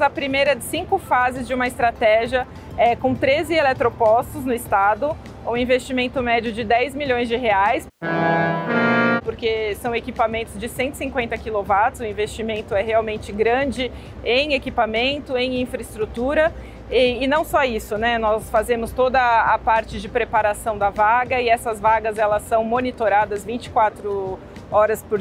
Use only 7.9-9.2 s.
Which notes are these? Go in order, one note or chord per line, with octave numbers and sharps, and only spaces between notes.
G#1 G2 E3
B2 D3 F3 A3 A#3